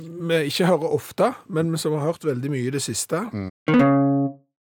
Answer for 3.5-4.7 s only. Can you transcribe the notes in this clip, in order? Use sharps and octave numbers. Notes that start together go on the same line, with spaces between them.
D#3
B3
C#3